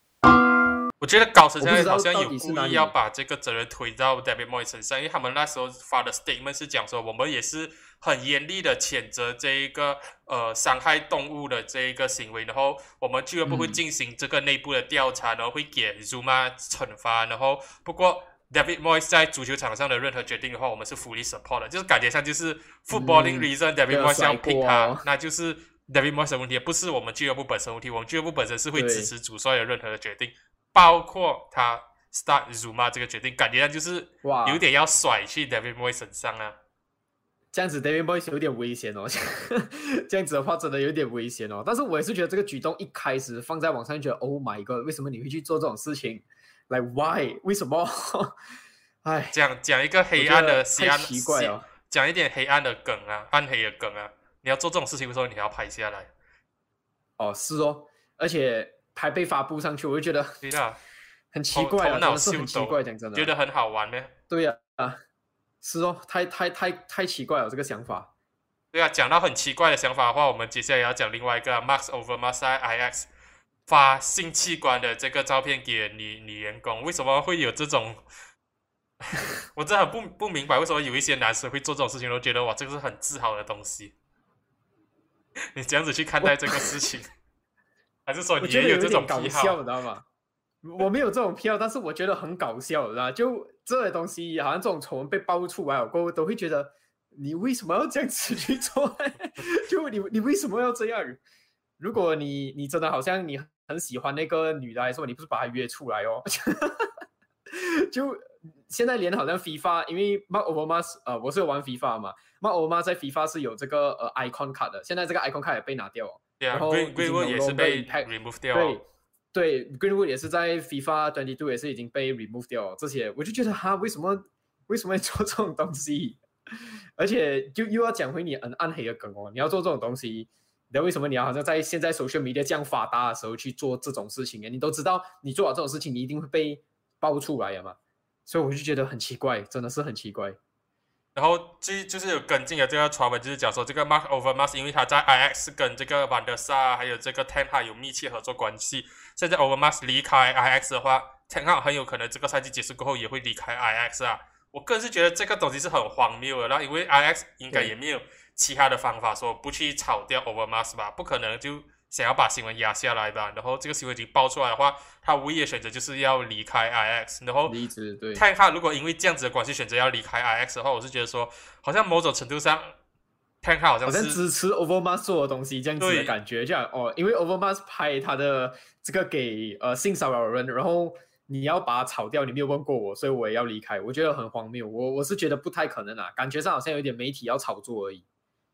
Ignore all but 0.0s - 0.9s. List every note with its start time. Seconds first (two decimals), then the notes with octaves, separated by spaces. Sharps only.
0.24 B3 E4 F5 C6 D6